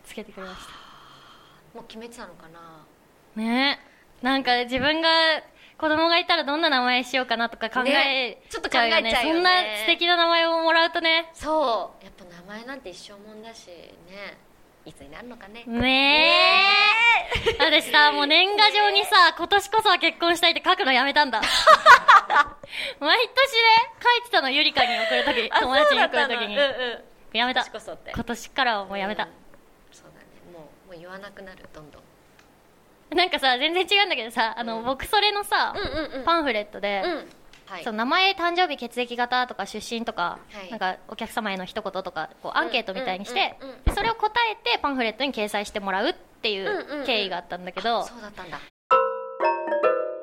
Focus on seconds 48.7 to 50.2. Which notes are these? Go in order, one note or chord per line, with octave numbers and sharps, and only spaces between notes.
A#4 C5 B5 C6 E6
F4 G4 C#5 D#5 A#5
E4 D5
F#4 A4 B4 C5 D#5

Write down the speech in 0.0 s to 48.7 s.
つけてくれました。もう決めてたのかな。ね。えなんか自分が子供がいたらどんな名前しようかなとか考えねちょっと考えちゃうよね。そんな素敵な名前をもらうとね。そう。やっぱ名前なんて一生もんだしね。いつになるのかね。ねえ。私さもう年賀状にさ今年こそは結婚したいって書くのやめたんだ。毎年ね書いてたのゆりかに送るとき友達に送るときにうんうん。やめた。今年からはもうやめた。ん、そうだね。もうもう言わなくなるどんどんなんかさ全然違うんだけどさあの、うん。僕それのさ、パンフレットで、うん。はい。そう名前誕生日血液型とか出身とか、はい。なんかお客様への一言とかこうアンケートみたいにして、でそれを答えてパンフレットに掲載してもらうっていんう経緯があったんだけど、あそうだったんだ。